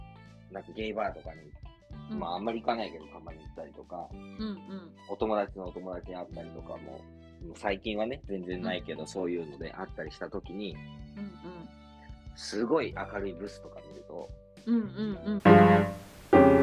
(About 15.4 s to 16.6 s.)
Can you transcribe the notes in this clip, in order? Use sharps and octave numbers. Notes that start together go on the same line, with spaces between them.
G2 F3 G#3
F2 C#3 G#3 C#4 G4